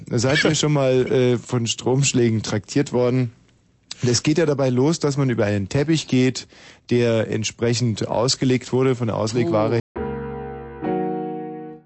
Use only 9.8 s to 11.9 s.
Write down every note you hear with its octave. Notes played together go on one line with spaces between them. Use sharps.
C#2 C#3 A#3
D#3 F#3 A#3 F#4 C#5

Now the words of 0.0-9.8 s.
Seid ihr schon mal äh, von Stromschlägen traktiert worden? Es geht ja dabei los, dass man über einen Teppich geht, der entsprechend ausgelegt wurde von der Auslegware Oh.